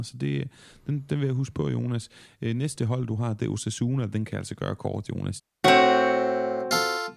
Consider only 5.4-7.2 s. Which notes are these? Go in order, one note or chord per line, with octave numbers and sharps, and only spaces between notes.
A2 C4 F#4
F4 A4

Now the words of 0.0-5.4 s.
Så det, den, den vil jeg huske på, Jonas. Øh, næste hold, du har, det er Osasuna. Den kan altså gøre kort, Jonas.